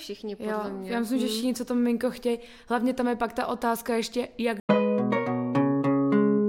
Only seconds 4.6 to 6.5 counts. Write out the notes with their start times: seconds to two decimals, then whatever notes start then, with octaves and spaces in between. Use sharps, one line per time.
4.69 G#3 B4 D#5
4.98 B2
5.12 A#4 C#5
5.26 B2
5.55 C#3
5.84 C#3
6.12 G#3